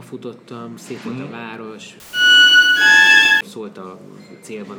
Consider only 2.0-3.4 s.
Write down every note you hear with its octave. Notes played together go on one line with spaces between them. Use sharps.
F#6
A5 G#6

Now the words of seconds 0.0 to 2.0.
futottam, szép volt a mhm. város,